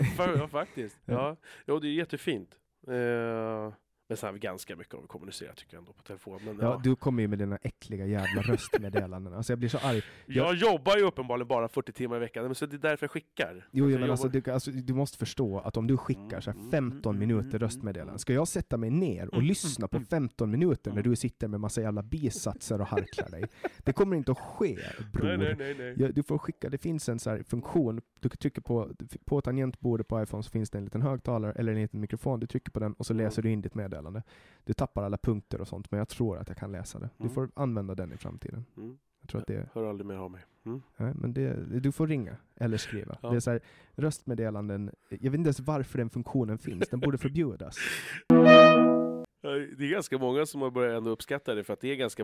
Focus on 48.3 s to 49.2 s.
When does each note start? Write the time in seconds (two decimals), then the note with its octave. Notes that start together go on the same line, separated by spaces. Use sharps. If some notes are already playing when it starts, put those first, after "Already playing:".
Already playing: E3 B3
48.46 D#5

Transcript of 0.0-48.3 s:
fa- ja faktiskt. Ja. Ja. Det är jättefint. Eh, men sen har vi ganska mycket av att kommunicera tycker jag ändå på telefon. Men, Ja, ja. du kommer ju med dina äckliga jävla röstmeddelanden. Alltså jag blir så arg. Jag jobbar ju uppenbarligen bara 40 timmar i veckan, men så det är därför jag skickar. Jo, jo jag men alltså du, alltså du måste förstå att om du skickar så här Mm, 15 mm, minuter mm, röstmeddelanden, ska jag sätta mig ner och lyssna på 15 minuter när du sitter med massa jävla bisatser och harklar dig? Det kommer inte att ske, bror. Nej, nej, nej, nej. Ja, du får skicka, det finns en så funktion, du trycker på, på tangentbordet på iPhone så finns det en liten högtalare eller en liten mikrofon, du trycker på den och så läser du in ditt meddelande. Du tappar alla punkter och sånt men jag tror att jag kan läsa det. Du Mm. får använda den i framtiden. Mm. Jag tror att det, Hör aldrig mer av mig. Mm. nej, men det, du får ringa eller skriva. Ja. Det är så här, röstmeddelanden, jag vet inte ens varför den funktionen finns, den borde förbjudas.